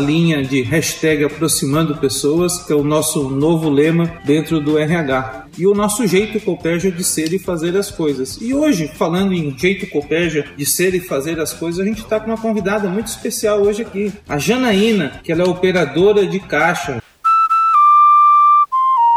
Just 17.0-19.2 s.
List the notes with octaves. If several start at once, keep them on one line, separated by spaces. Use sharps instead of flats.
E6
E6
D6
C6
A#5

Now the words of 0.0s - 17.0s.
linha de hashtag aproximando pessoas, que é o nosso novo lema dentro do RH e o nosso jeito Copérgia de ser e fazer as coisas. E hoje, falando em jeito Copérgia de ser e fazer as coisas, a gente está com uma convidada muito especial hoje aqui, a Janaína, que ela é operadora de caixa,